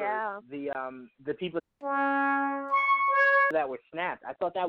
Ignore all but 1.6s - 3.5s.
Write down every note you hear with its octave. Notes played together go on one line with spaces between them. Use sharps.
C#4
C#6
C#5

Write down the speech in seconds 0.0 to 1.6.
yeah. the um, the people